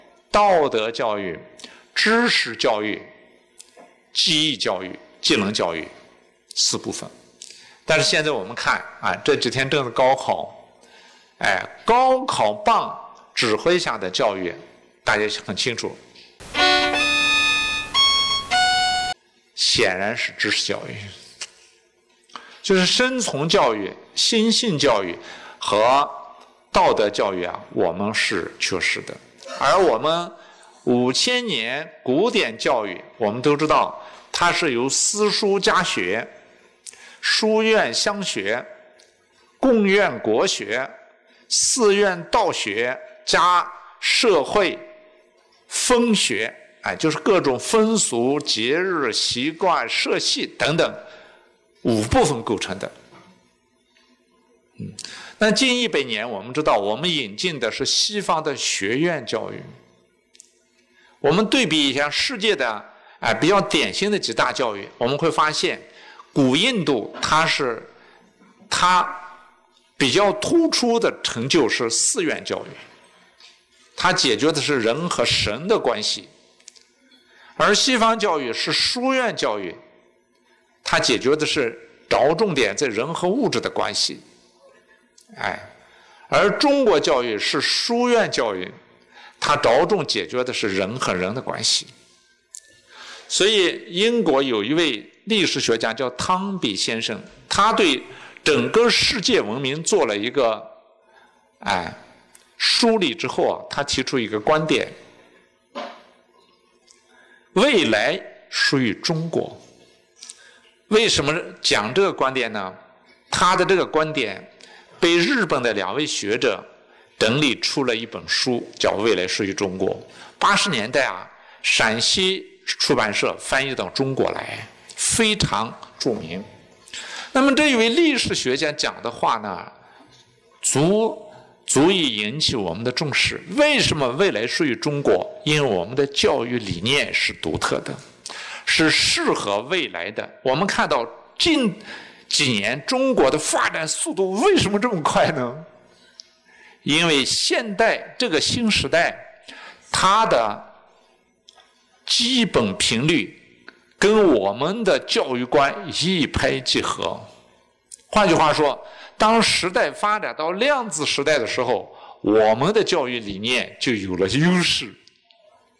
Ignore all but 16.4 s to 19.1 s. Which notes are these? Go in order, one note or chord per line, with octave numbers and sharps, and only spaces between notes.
D4 F#4
A5 D#6
C#6
F#5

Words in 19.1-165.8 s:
显然是知识教育，就是生存教育、心性教育和道德教育啊，我们是缺失的。而我们五千年古典教育，我们都知道，它是由私书家学、书院乡学。贡院国学、寺院道学加社会风学，哎，就是各种风俗、节日、习惯、社戏等等五部分构成的。嗯，那近一百年，我们知道，我们引进的是西方的学院教育。我们对比一下世界的哎比较典型的几大教育，我们会发现，古印度它是它。比较突出的成就是寺院教育，它解决的是人和神的关系；而西方教育是书院教育，它解决的是着重点在人和物质的关系。哎，而中国教育是书院教育，它着重解决的是人和人的关系。所以，英国有一位历史学家叫汤比先生，他对。整个世界文明做了一个哎梳理之后啊，他提出一个观点：未来属于中国。为什么讲这个观点呢？他的这个观点被日本的两位学者整理出了一本书，叫《未来属于中国》。八十年代啊，陕西出版社翻译到中国来，非常著名。那么这一位历史学家讲的话呢，足足以引起我们的重视。为什么未来属于中国？因为我们的教育理念是独特的，是适合未来的。我们看到近几年中国的发展速度为什么这么快呢？因为现代这个新时代，它的基本频率。跟我们的教育观一拍即合。换句话说，当时代发展到量子时代的时候，我们的教育理念就有了优势。